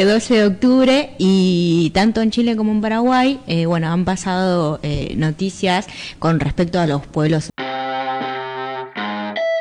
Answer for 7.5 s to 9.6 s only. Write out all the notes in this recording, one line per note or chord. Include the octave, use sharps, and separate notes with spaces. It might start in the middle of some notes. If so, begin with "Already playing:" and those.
C3
C3
G#2
E5